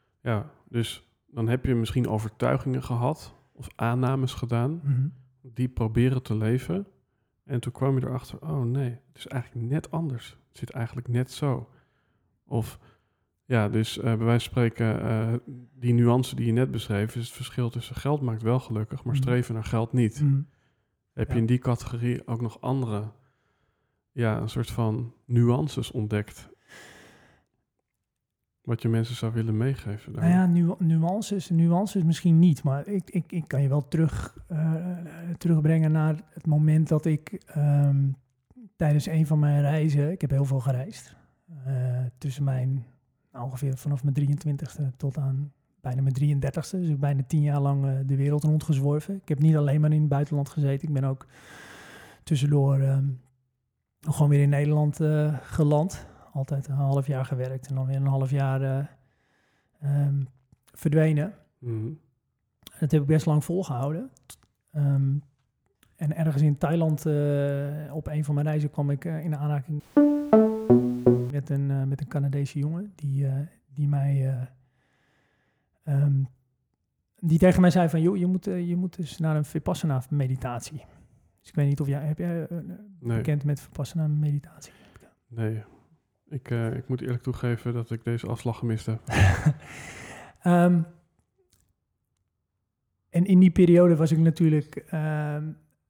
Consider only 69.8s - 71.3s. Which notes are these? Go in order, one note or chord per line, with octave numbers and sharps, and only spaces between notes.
D4
A3
B2
B2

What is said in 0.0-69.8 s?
Ja, dus dan heb je misschien overtuigingen gehad of aannames gedaan, mm -hmm. die proberen te leven. En toen kwam je erachter, oh nee, het is eigenlijk net anders. Het zit eigenlijk net zo. Of ja, dus uh, bij wijze van spreken, uh, die nuance die je net beschreef, is het verschil tussen geld maakt wel gelukkig, maar Mhm. streven naar geld niet. Mm. Heb Ja. je in die categorie ook nog andere, ja, een soort van nuances ontdekt? Wat je mensen zou willen meegeven? Nou ja, nu, nuances, nuances misschien niet, maar ik, ik, ik kan je wel terug, uh, terugbrengen naar het moment dat ik um, tijdens een van mijn reizen, ik heb heel veel gereisd, uh, tussen mijn, nou, ongeveer vanaf mijn 23ste tot aan bijna mijn 33ste, dus bijna tien jaar lang uh, de wereld rondgezworven. Ik heb niet alleen maar in het buitenland gezeten, ik ben ook tussendoor um, gewoon weer in Nederland geland altijd een half jaar gewerkt en dan weer een half jaar uh, um, verdwenen. Mm Dat heb ik best lang volgehouden. Um, en ergens in Thailand, uh, op een van mijn reizen, kwam ik uh, in aanraking